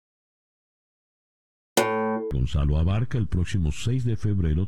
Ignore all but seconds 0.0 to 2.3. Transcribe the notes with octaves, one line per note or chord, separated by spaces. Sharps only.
A2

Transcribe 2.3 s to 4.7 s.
Gonzalo Abarca, el próximo 6 de febrero,